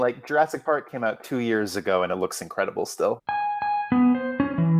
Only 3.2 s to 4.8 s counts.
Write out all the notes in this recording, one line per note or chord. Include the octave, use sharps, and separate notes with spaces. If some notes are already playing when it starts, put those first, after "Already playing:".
G#5
G#5
B3
C5
C#4
E3